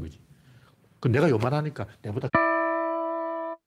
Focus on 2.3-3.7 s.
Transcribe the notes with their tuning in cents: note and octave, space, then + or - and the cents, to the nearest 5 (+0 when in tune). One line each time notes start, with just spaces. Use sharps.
E4 +0 D5 +20